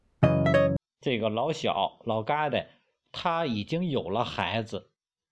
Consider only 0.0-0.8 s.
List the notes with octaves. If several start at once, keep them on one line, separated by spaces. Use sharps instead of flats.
F#2 C#3 E3 D#5
E5
C#5 D#5